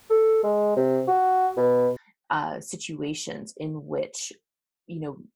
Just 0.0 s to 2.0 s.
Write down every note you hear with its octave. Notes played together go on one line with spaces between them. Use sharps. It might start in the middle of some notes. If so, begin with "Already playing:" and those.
A4
G#3
C3
F#4
B2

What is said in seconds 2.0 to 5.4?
uh, situations in which, you know,